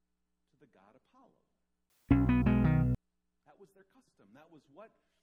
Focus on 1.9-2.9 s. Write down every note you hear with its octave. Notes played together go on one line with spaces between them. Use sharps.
B1 C#4
B3
B2 G#3
D#3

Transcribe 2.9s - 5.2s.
That was their custom. That was what